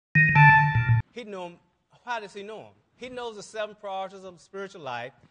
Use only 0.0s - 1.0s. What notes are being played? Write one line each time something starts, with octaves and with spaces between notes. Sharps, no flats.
D#3
D3 A5
A#2